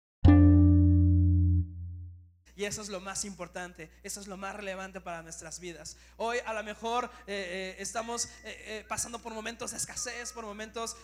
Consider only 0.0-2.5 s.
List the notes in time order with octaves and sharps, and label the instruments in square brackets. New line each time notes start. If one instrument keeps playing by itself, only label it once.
[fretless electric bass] F2 D4